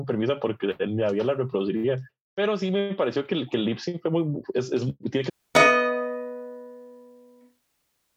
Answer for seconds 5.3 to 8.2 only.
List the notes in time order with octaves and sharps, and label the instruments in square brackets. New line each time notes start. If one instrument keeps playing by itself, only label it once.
[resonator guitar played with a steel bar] B3 D#5